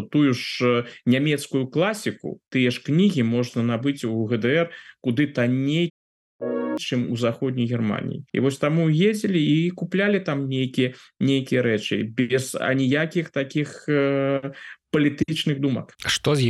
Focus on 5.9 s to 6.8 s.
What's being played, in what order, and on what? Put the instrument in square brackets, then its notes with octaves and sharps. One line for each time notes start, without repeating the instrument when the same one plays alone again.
[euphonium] B2 [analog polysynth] D#4 A#4 C#5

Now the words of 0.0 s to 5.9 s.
тую ж нямецкую класіку тыя ж кнігі можна набыць у ГДР куды танней